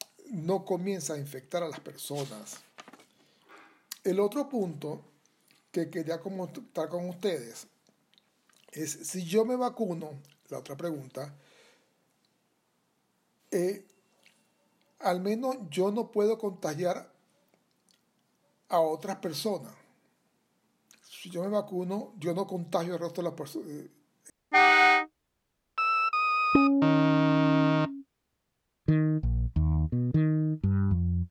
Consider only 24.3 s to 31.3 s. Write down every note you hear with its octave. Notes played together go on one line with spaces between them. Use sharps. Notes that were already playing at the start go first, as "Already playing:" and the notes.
D#4 G4 F#5
E6
D#6
C#4
D#3
D#3
A#1
D#2
B2
D#3
G2
F2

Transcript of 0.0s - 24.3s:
no comience a infectar a las personas. El otro punto que quería comentar con ustedes es si yo me vacuno, la otra pregunta, eh, al menos yo no puedo contagiar a otras personas. Si yo me vacuno, yo no contagio al resto de las, eh,